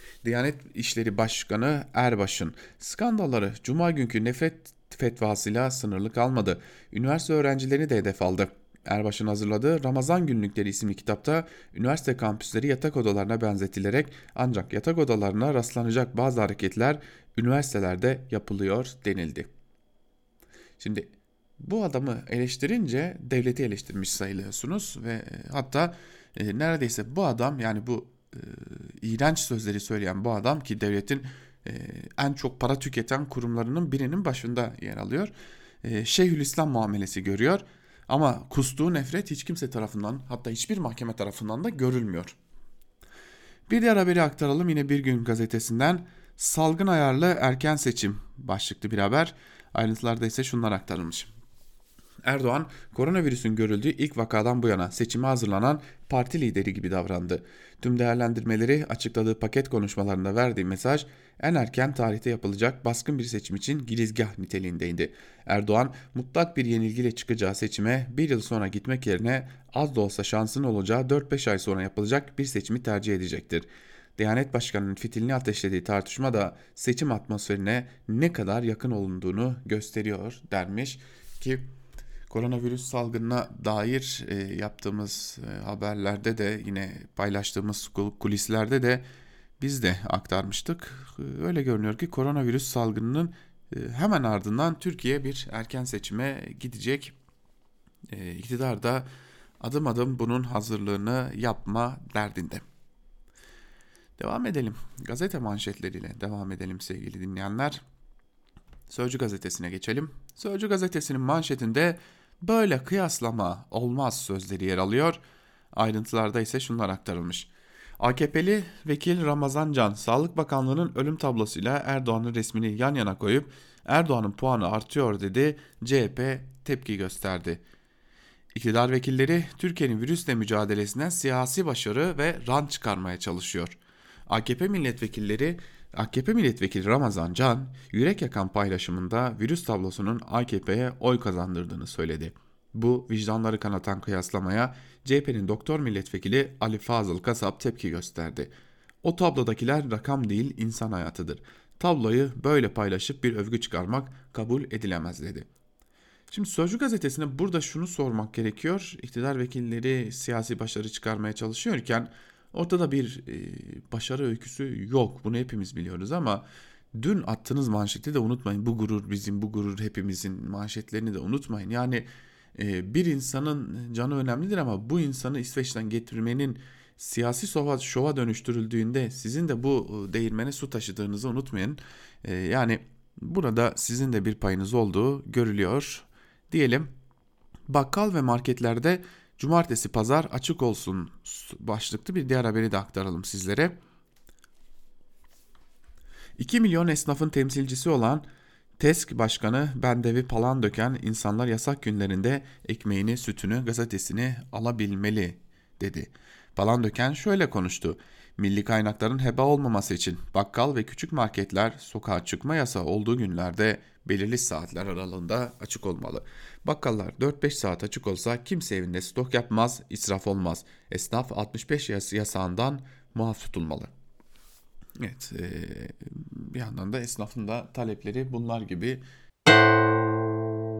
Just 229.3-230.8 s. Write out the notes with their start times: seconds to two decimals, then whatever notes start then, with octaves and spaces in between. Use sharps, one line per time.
229.46 A2 C5 F#5